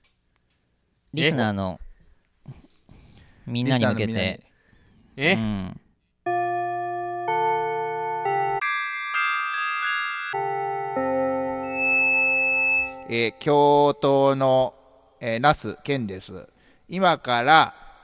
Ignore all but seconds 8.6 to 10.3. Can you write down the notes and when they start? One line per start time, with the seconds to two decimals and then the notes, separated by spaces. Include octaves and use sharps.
8.61 D6 G6 G#6 B6 C7 D7
8.93 C7
9.14 D#6 F6 G6 G#6 C7 E7
9.54 D#6 G#6
9.82 F#6 G#6 F7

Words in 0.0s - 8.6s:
リスナーのみんなに向けてえ、うん。